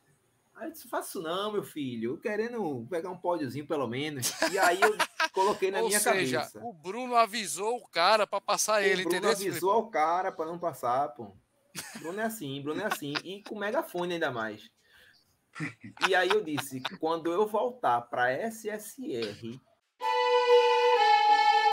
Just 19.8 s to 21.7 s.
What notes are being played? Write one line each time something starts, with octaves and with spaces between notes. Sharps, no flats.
B4 A5
A5
A4 G#5
A4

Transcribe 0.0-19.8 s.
Aí eu disse: faço não, meu filho. Querendo pegar um pódiozinho pelo menos. E aí eu coloquei na Ou minha seja, cabeça. o Bruno avisou o cara para passar ele, o Bruno entendeu? avisou ao cara para não passar, pô. Bruno é assim, Bruno é assim. E com megafone ainda mais. E aí eu disse: quando eu voltar para SSR,